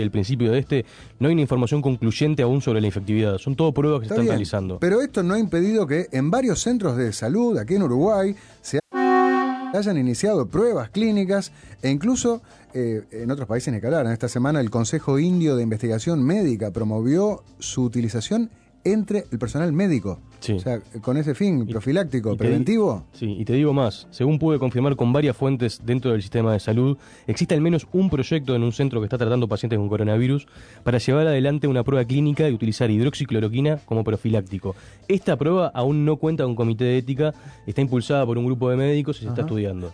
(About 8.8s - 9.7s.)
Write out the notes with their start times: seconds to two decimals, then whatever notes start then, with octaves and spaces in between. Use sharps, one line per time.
8.94 C4 F#4